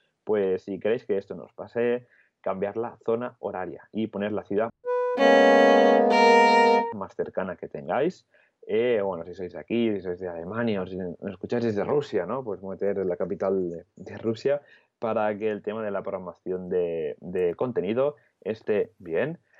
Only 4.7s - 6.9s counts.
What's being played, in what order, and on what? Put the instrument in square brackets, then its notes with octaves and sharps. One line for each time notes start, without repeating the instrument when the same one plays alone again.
[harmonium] B4
[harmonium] G#3 A#3 B3 [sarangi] C#4
[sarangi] A#4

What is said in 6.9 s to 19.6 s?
más cercana que tengáis. Eh, bueno, si sois aquí, si sois de Alemania o si nos escucháis desde Rusia, ¿no? Pues meter la capital de, Rusia para que el tema de la programación de, contenido esté bien.